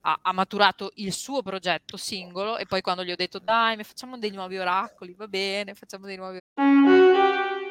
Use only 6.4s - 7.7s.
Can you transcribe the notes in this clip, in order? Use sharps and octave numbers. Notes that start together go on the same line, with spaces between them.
C#4
F#4
G4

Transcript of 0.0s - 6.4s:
ha, ha maturato il suo progetto singolo e poi quando gli ho detto dai, ma facciamo dei nuovi oracoli, va bene, facciamo dei nuovi